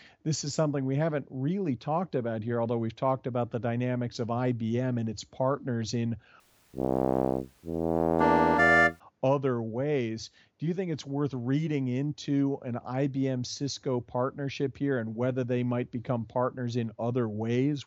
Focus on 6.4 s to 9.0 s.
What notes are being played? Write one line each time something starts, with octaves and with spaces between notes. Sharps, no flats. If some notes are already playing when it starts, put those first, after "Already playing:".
C2
E2
A#3 D4
E2 D5 F5